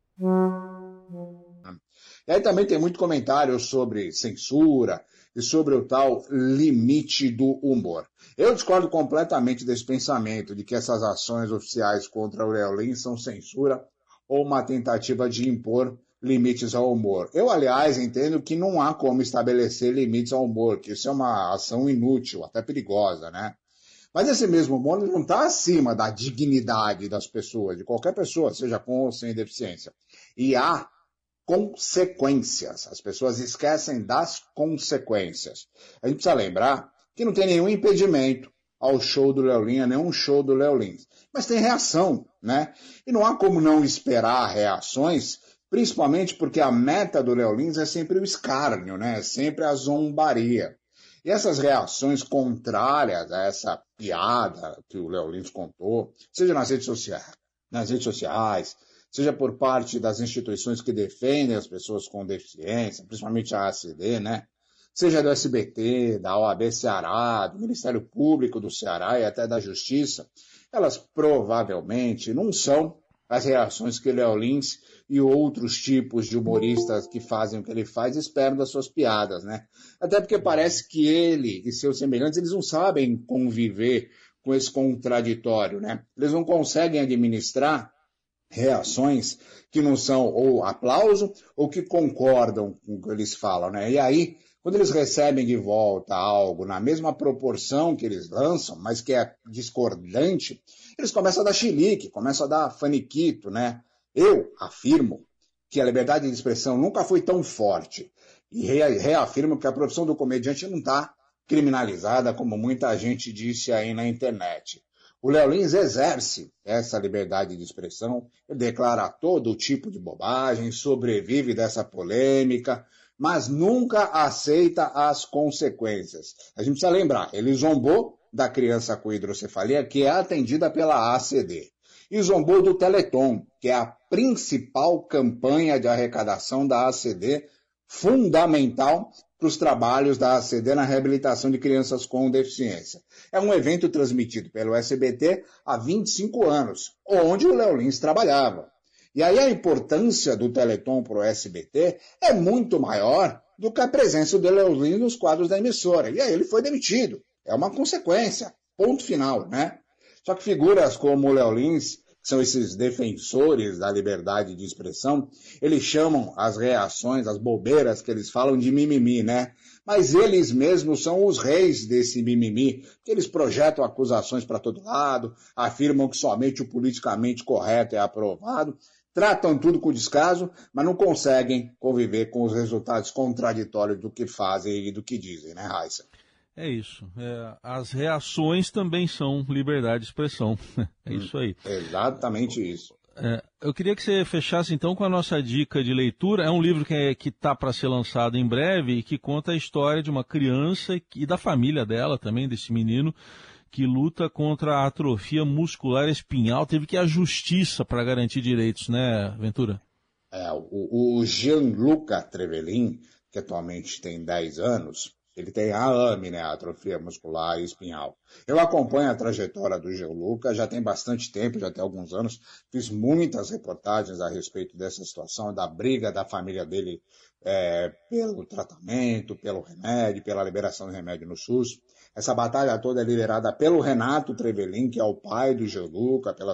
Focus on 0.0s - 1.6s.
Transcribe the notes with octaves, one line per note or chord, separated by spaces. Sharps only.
F#3
F3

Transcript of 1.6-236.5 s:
Né? E aí também tem muito comentário sobre censura e sobre o tal limite do humor. Eu discordo completamente desse pensamento de que essas ações oficiais contra o Léo Lins são censura ou uma tentativa de impor limites ao humor. Eu, aliás, entendo que não há como estabelecer limites ao humor, que isso é uma ação inútil, até perigosa, né? Mas esse mesmo humor não está acima da dignidade das pessoas, de qualquer pessoa, seja com ou sem deficiência. E há consequências. As pessoas esquecem das consequências. A gente precisa lembrar que não tem nenhum impedimento ao show do Leolin, nenhum show do Leolin. Mas tem reação, né? E não há como não esperar reações principalmente porque a meta do Léo Lins é sempre o escárnio, né? É sempre a zombaria. E essas reações contrárias a essa piada que o Léo Lins contou, seja nas redes sociais, nas redes sociais, seja por parte das instituições que defendem as pessoas com deficiência, principalmente a ACD, né? Seja do SBT, da OAB Ceará, do Ministério Público do Ceará e até da Justiça, elas provavelmente não são as reações que Léo Lins e outros tipos de humoristas que fazem o que ele faz esperam das suas piadas, né? Até porque parece que ele e seus semelhantes, eles não sabem conviver com esse contraditório, né? Eles não conseguem administrar reações que não são ou aplauso ou que concordam com o que eles falam, né? E aí quando eles recebem de volta algo na mesma proporção que eles lançam, mas que é discordante, eles começam a dar chilique, começam a dar faniquito, né? Eu afirmo que a liberdade de expressão nunca foi tão forte e reafirmo que a profissão do comediante não está criminalizada como muita gente disse aí na internet. O Léo Lins exerce essa liberdade de expressão, declara todo tipo de bobagem, sobrevive dessa polêmica, mas nunca aceita as consequências. A gente precisa lembrar, ele zombou da criança com hidrocefalia, que é atendida pela ACD. E zombou do Teleton, que é a principal campanha de arrecadação da ACD, fundamental para os trabalhos da ACD na reabilitação de crianças com deficiência. É um evento transmitido pelo SBT há 25 anos, onde o Léo Lins trabalhava. E aí a importância do Teleton para o SBT é muito maior do que a presença do Leolin nos quadros da emissora. E aí ele foi demitido. É uma consequência. Ponto final, né? Só que figuras como o Leolins, são esses defensores da liberdade de expressão, eles chamam as reações, as bobeiras que eles falam de mimimi, né? Mas eles mesmos são os reis desse mimimi, que eles projetam acusações para todo lado, afirmam que somente o politicamente correto é aprovado, tratam tudo com descaso, mas não conseguem conviver com os resultados contraditórios do que fazem e do que dizem, né, Raíssa? É isso. É, as reações também são liberdade de expressão. É hum, isso aí. Exatamente isso. É, eu queria que você fechasse então com a nossa dica de leitura. É um livro que é, está para ser lançado em breve e que conta a história de uma criança e da família dela também, desse menino, que luta contra a atrofia muscular espinhal, teve que ir à justiça para garantir direitos, né, Ventura? É, o, o Gianluca Trevelin, que atualmente tem 10 anos, ele tem a AME, né, atrofia muscular espinhal. Eu acompanho a trajetória do Gianluca já tem bastante tempo, já tem alguns anos. Fiz muitas reportagens a respeito dessa situação, da briga da família dele é, pelo tratamento, pelo remédio, pela liberação de remédio no SUS. Essa batalha toda é liderada pelo Renato Trevelin, que é o pai do Gianluca, pela